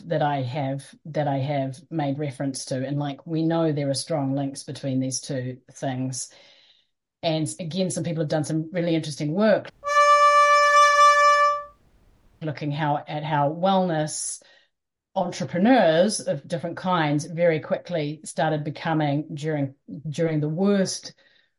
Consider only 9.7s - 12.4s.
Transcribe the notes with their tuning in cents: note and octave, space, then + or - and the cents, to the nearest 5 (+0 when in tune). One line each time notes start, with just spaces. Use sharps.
D5 -10 D6 +0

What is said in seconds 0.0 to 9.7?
that I have that I have made reference to. And like we know there are strong links between these two things. And again, some people have done some really interesting work